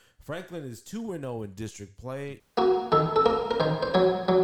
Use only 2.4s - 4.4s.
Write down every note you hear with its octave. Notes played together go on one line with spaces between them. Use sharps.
A#3 F#4
D#3 A4
A4
A#3 A#4
A#4
D#3 C5
C5
F#3 C#5
F#3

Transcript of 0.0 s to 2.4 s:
Franklin is 2-0 in district play.